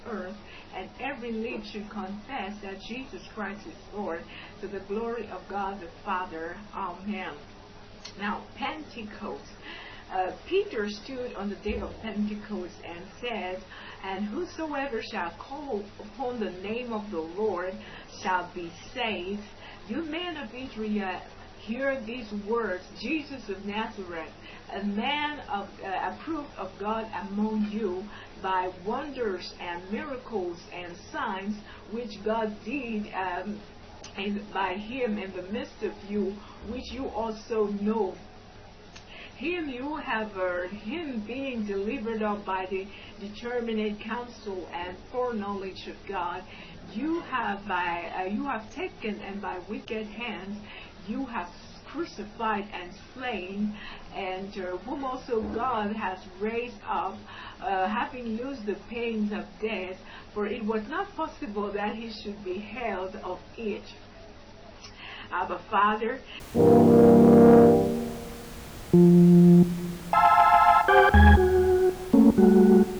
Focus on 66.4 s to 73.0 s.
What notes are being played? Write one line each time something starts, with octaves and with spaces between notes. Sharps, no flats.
G2 A#2 E3 G3 A#3
F3
F5 G#5 A5 C6 E6
G4 C5 F#5 G#5 D6 G6
D#2 G#3 G#5 G#6
F#4
A3 A#3 C#4
G3 A3 F#4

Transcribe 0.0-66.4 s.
earth, and every lip should confess that Jesus Christ is Lord, to the glory of God the Father. Amen. Now, Pentecost. Uh, Peter stood on the day of Pentecost and said, And whosoever shall call upon the name of the Lord shall be saved. You men of Israel, hear these words Jesus of Nazareth, a man of, uh, approved of God among you by wonders and miracles and signs which God did um, and by him in the midst of you, which you also know. Him you have heard, him being delivered up by the determinate counsel and foreknowledge of God, you have by uh, you have taken and by wicked hands you have crucified and slain, and uh, whom also God has raised up, uh, having loosed the pains of death, for it was not possible that he should be held of it. Abba Father,